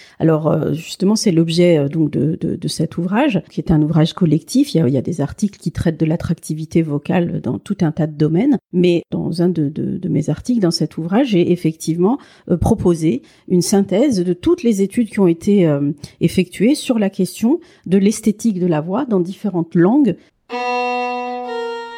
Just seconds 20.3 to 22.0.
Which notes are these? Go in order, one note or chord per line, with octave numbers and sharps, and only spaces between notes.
B3
A#4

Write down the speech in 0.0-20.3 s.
Alors euh, justement, c'est l'objet euh, donc de, de, cet ouvrage, qui est un ouvrage collectif. Il y a, des articles qui traitent de l'attractivité vocale dans tout un tas de domaines, mais dans un de, de mes articles dans cet ouvrage, j'ai effectivement euh, proposé une synthèse de toutes les études qui ont été effectuées sur la question de l'esthétique de la voix dans différentes langues